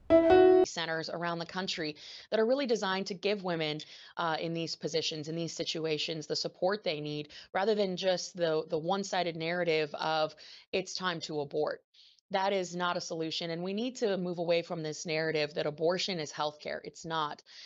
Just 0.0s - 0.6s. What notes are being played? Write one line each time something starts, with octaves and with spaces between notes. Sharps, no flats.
E4
F#4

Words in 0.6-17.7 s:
centers around the country that are really designed to give women uh, in these positions, in these situations, the support they need rather than just the, the one sided narrative of it's time to abort that is not a solution. And we need to move away from this narrative that abortion is healthcare. It's not.